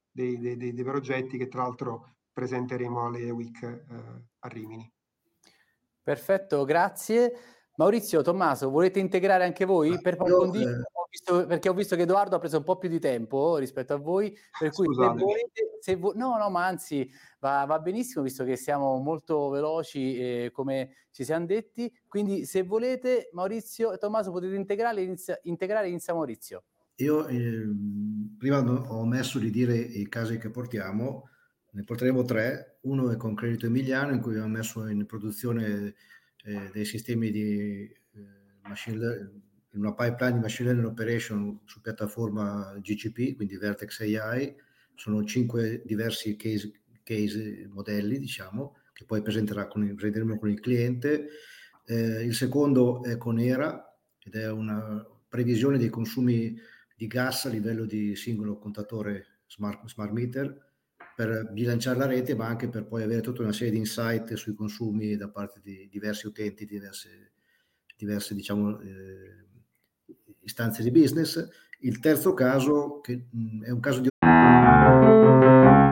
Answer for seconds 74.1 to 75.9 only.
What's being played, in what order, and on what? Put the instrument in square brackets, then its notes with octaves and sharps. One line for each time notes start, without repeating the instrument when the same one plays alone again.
[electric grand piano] E2
B2
D2
C3
A3
C3
C3
C#2